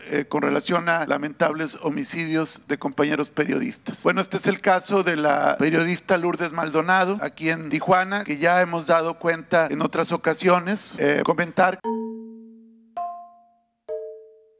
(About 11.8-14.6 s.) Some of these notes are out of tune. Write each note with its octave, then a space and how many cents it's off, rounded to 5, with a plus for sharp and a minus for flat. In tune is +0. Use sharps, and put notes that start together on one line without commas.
A#3 -40 A4 +0 A#5 +0
F5 +0 C6 +10
A4 +0 D#5 +0